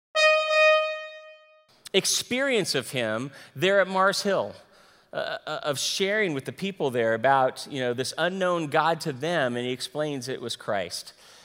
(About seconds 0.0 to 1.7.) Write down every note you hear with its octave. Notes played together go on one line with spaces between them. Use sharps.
D#5
D#5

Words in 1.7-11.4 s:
experience of him there at Mars Hill. Uh, uh, of sharing with the people there about you know this unknown god to them and he explains it was christ